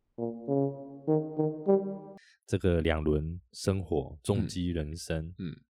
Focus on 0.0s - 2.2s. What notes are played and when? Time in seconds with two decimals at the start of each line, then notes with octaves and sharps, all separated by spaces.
0.18 A#2
0.48 C#3
1.07 D#3
1.37 D#3
1.67 G3